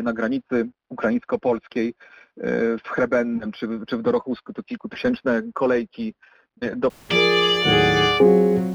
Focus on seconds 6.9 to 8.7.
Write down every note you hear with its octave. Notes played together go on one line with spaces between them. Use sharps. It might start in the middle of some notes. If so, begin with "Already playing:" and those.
F3 G#4 A#4 D5
D#2 A2 F#3 G#4 F#5
F#3 C4 F4 F#4 G#4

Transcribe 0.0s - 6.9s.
na granicy ukraińsko-polskiej w Chrebennem czy, czy w Dorochusku, to kilkutysięczne kolejki do